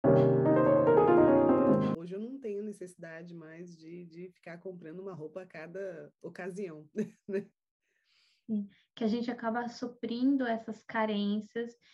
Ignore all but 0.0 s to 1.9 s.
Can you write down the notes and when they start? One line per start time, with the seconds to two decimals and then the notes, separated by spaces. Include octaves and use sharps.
0.04 C3 D#3 G3 A#3 C#4
0.46 D#4
0.56 C5
0.66 C#5
0.76 C5
0.87 A#4
0.97 G#4
1.08 F4
1.18 D#4
1.28 C#4
1.49 C4
1.58 C#4
1.69 G#2 D#3 A#3 C4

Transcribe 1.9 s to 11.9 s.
Hoje eu não tenho necessidade mais de, de ficar comprando uma roupa a cada ocasião. Né? Sim, que a gente acaba suprindo essas carências